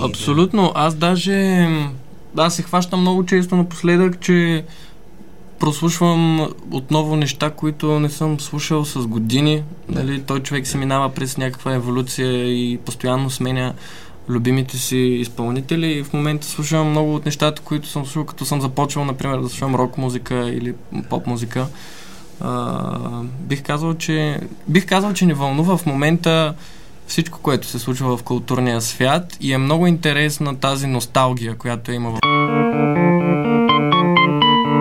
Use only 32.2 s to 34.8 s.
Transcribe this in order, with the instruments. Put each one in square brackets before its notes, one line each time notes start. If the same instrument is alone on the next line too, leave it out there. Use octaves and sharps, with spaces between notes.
[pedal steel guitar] D3 C#6
A#3
D3
F3
D3
A#3
D3 C6
F3 C#6
D3 C6
A#3 B5
D3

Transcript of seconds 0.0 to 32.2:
Абсолютно. Аз даже аз се хващам много често напоследък, че прослушвам отново неща, които не съм слушал с години. Нали, той човек се минава през някаква еволюция и постоянно сменя любимите си изпълнители и в момента слушам много от нещата, които съм слушал, като съм започвал, например, да слушам рок музика или поп музика. Бих казал, че бих казал, че ни вълнува в момента всичко, което се случва в културния свят и е много интересна тази носталгия, която има